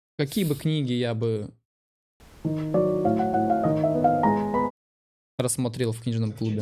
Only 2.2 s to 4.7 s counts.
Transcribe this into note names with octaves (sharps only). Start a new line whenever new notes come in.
D#3
F#3 D5
A2 F5
F#5
A2 F#5
F5
D#3 D#5
E5
B3
F5
G#3 A#5
B3 B5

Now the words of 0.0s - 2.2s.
какие бы книги я бы